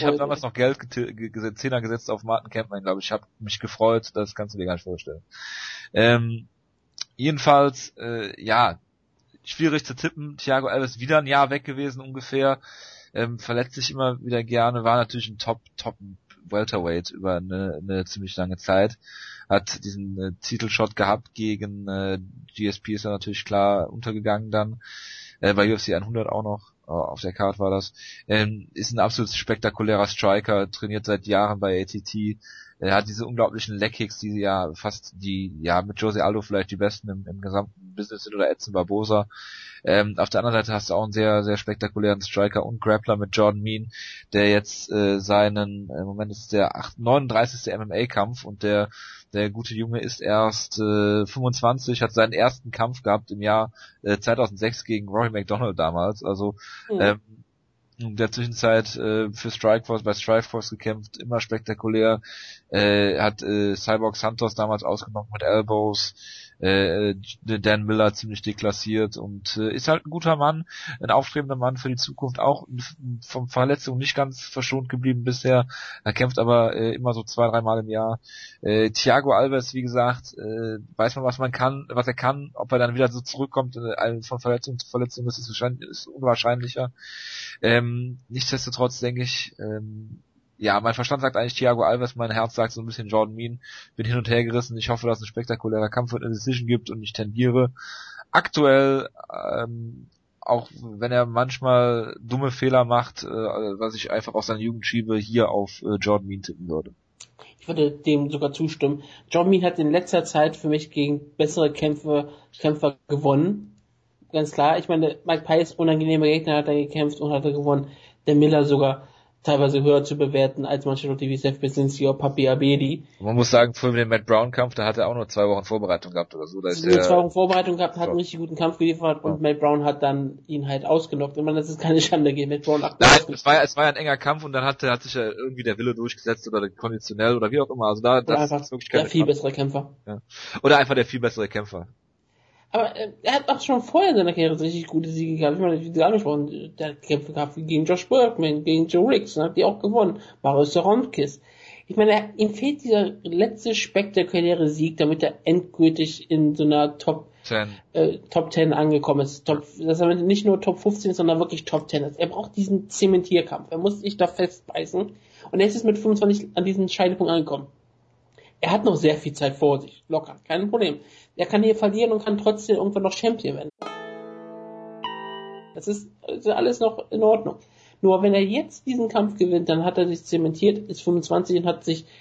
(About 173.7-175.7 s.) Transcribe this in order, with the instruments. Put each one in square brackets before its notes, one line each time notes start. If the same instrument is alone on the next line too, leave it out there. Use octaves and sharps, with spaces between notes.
[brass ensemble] E3 A3 [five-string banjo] G#4 A4
[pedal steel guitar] G4 A#5 B5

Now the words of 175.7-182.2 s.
Das ist, das ist alles noch in Ordnung. Nur wenn er jetzt diesen Kampf gewinnt, dann hat er sich zementiert, ist 25 und hat sich,